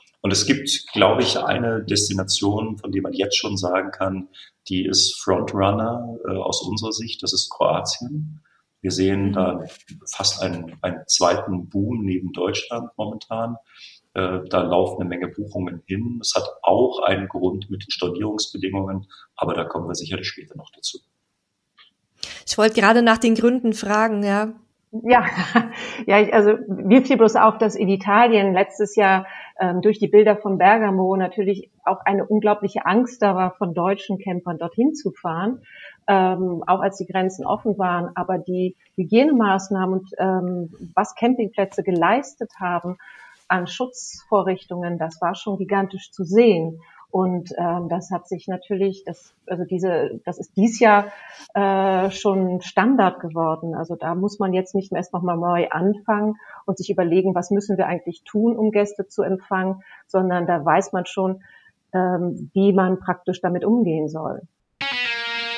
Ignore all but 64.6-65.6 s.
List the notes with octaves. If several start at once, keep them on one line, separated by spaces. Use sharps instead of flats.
C#4
B3
A#3